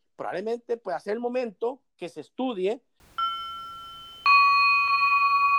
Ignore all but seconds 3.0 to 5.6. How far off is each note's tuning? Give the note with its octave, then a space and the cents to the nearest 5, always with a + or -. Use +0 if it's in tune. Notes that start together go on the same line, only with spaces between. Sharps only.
E6 +45
C#6 +30
C#6 +15